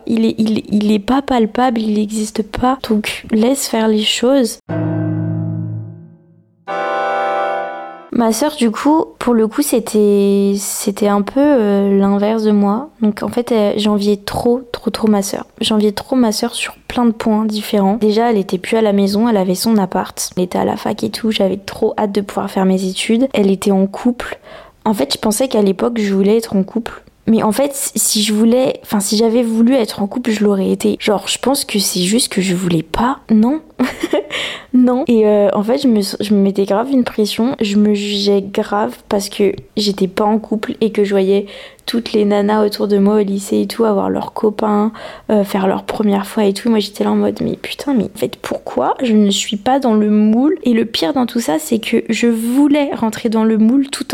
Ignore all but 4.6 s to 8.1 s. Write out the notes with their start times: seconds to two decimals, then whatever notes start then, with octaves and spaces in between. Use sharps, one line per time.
4.69 A2 E3 F3 D#4 A#4 E5
6.68 F3 B3 E4 F4 G4 D5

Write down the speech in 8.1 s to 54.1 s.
Ma sœur, du coup, pour le coup, c'était, c'était un peu euh, l'inverse de moi. Donc, en fait, j'enviais trop, trop, trop ma sœur. J'enviais trop ma sœur sur plein de points différents. Déjà, elle était plus à la maison, elle avait son appart. Elle était à la fac et tout. J'avais trop hâte de pouvoir faire mes études. Elle était en couple. En fait, je pensais qu'à l'époque, je voulais être en couple mais en fait, si je voulais, enfin, si j'avais voulu être en couple, je l'aurais été. Genre, je pense que c'est juste que je voulais pas. Non. non. Et euh, en fait, je me, je me mettais grave une pression. Je me jugeais grave parce que j'étais pas en couple et que je voyais toutes les nanas autour de moi au lycée et tout avoir leurs copains, euh, faire leur première fois et tout. Moi j'étais là en mode mais putain mais en fait pourquoi je ne suis pas dans le moule? Et le pire dans tout ça c'est que je voulais rentrer dans le moule tout